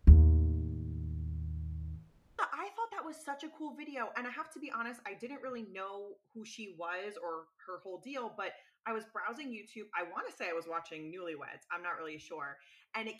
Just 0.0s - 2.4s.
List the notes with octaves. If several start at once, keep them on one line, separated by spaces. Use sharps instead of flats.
D#2 A2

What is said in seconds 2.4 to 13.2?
I thought that was such a cool video. And I have to be honest, I didn't really know who she was or her whole deal, but I was browsing YouTube. I want to say I was watching Newlyweds. I'm not really sure. And it